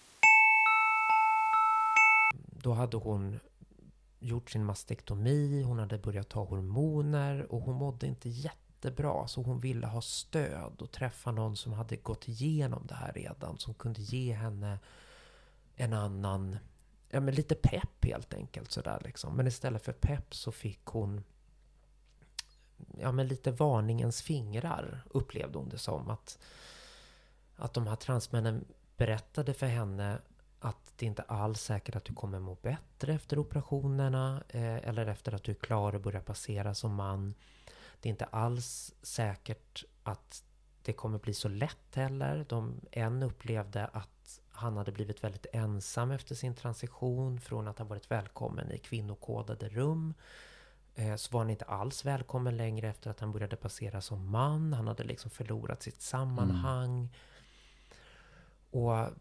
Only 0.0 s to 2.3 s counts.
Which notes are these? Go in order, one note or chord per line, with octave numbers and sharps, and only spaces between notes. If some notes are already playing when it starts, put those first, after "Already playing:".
A5 C#7 E7
E6
A5
E6
A5 C#7 E7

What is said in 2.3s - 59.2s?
då hade hon gjort sin mastektomi, hon hade börjat ta hormoner och hon mådde inte jättebra. Så hon ville ha stöd och träffa någon som hade gått igenom det här redan. Som kunde ge henne en annan, ja men lite pepp helt enkelt sådär liksom. Men istället för pepp så fick hon ja, men lite varningens fingrar upplevde hon det som. Att, att de här transmännen berättade för henne det inte alls säkert att du kommer må bättre efter operationerna eh, eller efter att du är klar och börjar passera som man. Det är inte alls säkert att det kommer bli så lätt heller. De, en upplevde att han hade blivit väldigt ensam efter sin transition från att ha varit välkommen i kvinnokodade rum eh, så var han inte alls välkommen längre efter att han började passera som man. Han hade liksom förlorat sitt sammanhang. Och